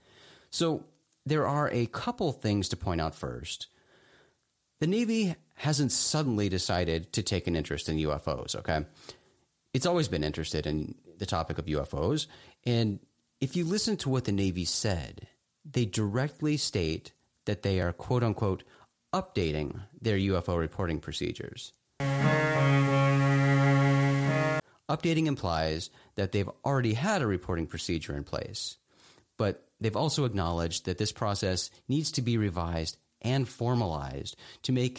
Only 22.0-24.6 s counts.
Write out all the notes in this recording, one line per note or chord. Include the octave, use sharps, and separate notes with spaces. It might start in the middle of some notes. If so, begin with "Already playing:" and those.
Already playing: C#3
D#3
C#3
C#3
D#3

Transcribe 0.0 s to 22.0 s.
So there are a couple things to point out first. The Navy hasn't suddenly decided to take an interest in UFOs, okay? It's always been interested in the topic of UFOs. And if you listen to what the Navy said, they directly state that they are quote unquote updating their UFO reporting procedures.